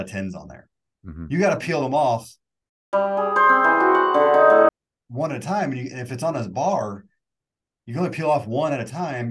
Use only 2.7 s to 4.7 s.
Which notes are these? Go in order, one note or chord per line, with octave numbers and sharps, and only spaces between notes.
G3
G#4
C5
C4
E3
F#4
F#5
D3
D#4
A2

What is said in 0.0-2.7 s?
of tens on there. Mm-hmm. You got to peel them off